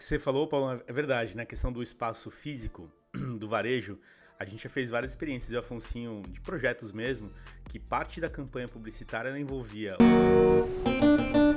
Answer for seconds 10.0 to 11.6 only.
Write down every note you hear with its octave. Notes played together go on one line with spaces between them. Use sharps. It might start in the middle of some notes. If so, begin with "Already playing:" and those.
Already playing: F#2 D#3 F#3 A#3 F#4
C4
D4
C4
D4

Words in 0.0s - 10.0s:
você falou, Paulo, é verdade, né? A questão do espaço físico, do varejo, a gente já fez várias experiências, eu Afonsinho, de projetos mesmo, que parte da campanha publicitária envolvia